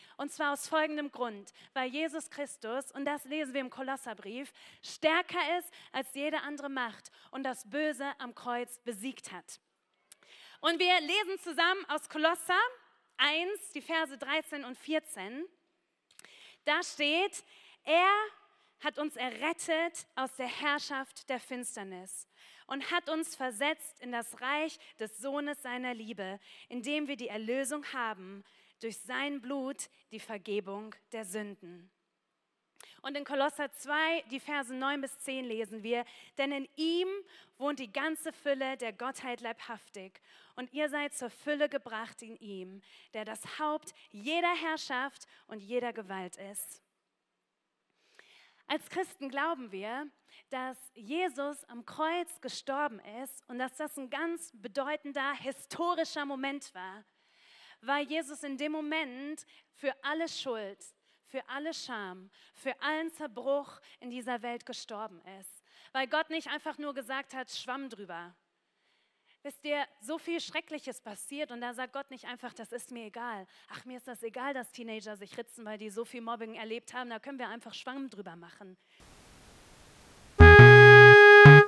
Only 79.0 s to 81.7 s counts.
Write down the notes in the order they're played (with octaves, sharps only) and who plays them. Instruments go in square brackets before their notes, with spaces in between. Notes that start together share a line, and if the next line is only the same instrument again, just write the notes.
[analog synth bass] E2 [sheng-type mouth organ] G#4
[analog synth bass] B2
D3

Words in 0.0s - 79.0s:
Und zwar aus folgendem Grund, weil Jesus Christus, und das lesen wir im Kolosserbrief, stärker ist als jede andere Macht und das Böse am Kreuz besiegt hat. Und wir lesen zusammen aus Kolosser 1, die Verse 13 und 14. Da steht, er hat uns errettet aus der Herrschaft der Finsternis und hat uns versetzt in das Reich des Sohnes seiner Liebe, indem wir die Erlösung haben durch sein Blut die Vergebung der Sünden. Und in Kolosser 2, die Verse 9 bis 10 lesen wir, denn in ihm wohnt die ganze Fülle der Gottheit leibhaftig und ihr seid zur Fülle gebracht in ihm, der das Haupt jeder Herrschaft und jeder Gewalt ist. Als Christen glauben wir, dass Jesus am Kreuz gestorben ist und dass das ein ganz bedeutender historischer Moment war weil Jesus in dem Moment für alle Schuld, für alle Scham, für allen Zerbruch in dieser Welt gestorben ist. Weil Gott nicht einfach nur gesagt hat, schwamm drüber. Wisst ihr, so viel Schreckliches passiert und da sagt Gott nicht einfach, das ist mir egal. Ach, mir ist das egal, dass Teenager sich ritzen, weil die so viel Mobbing erlebt haben, da können wir einfach Schwamm drüber machen.